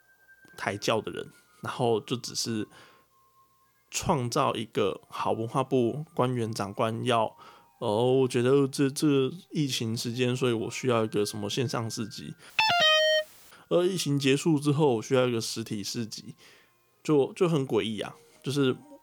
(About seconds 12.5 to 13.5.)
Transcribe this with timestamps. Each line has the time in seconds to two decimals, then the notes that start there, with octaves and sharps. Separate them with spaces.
12.60 A5
12.71 F5
12.81 D#5